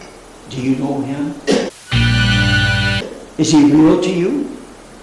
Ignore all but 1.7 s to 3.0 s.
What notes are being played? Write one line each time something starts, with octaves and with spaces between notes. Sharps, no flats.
A#1 G2 G3 F#6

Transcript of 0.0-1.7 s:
Do you know him?